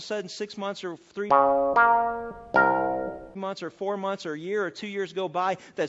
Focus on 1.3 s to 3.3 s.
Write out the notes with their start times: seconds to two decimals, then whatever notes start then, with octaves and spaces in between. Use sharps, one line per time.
1.31 C#3
1.76 A#3
2.54 C2 A#4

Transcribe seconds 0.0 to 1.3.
a sudden, six months or three